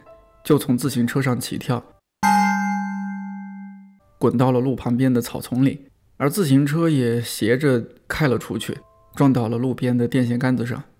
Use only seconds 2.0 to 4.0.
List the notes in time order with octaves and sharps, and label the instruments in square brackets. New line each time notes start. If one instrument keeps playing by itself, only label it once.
[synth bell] G3 G#5 A5 G6 C7